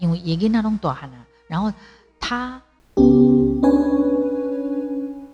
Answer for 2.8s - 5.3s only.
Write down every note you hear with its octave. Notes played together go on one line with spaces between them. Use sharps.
C#2 B3 C#4 G4
C#4 D4 B4 C#5 G#5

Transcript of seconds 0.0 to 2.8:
因为也跟那种短汉啊，然后他